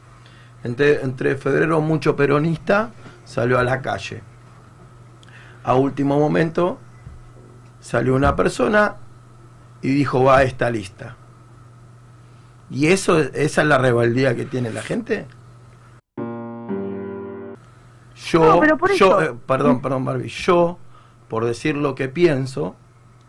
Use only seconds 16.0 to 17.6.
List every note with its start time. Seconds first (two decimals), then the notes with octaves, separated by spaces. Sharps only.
16.18 A#2
16.69 G2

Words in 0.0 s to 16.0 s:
En 3 en 3 de febrero mucho peronista salió a la calle. A último momento salió una persona y dijo va a esta lista. ¿Y eso esa es la rebeldía que tiene la gente?